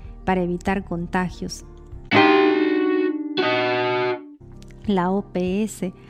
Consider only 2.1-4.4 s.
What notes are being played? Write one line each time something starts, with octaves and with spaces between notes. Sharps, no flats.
D4 D#4 F#4 G4 C6
F#4 D#5